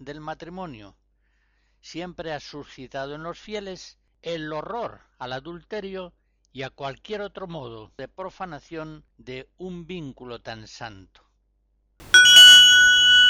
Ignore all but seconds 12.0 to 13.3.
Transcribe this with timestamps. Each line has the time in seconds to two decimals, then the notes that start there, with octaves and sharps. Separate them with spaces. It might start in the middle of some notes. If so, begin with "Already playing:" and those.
12.14 F#6
12.25 F#7
12.36 F#7